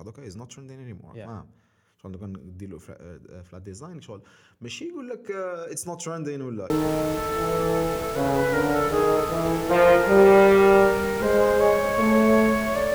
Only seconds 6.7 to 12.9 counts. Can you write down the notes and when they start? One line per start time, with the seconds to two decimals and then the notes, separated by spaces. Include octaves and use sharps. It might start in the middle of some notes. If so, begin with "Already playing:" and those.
Already playing: D#3 A4
7.38 E3
8.15 C#3 B4
8.34 B4
8.53 D3 A#4
8.73 A4
8.91 D#3 G#4
9.17 A4
9.30 E3
9.43 A4
9.69 F3 A#4
10.07 G3
11.22 G#3 C5
11.60 C#5
11.99 A3
12.76 D5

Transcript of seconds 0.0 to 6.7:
دوكا is not trending anymore. فاهم شغل دوكا دير له flat design شغل. ماشي يقول لك it's not trending ولا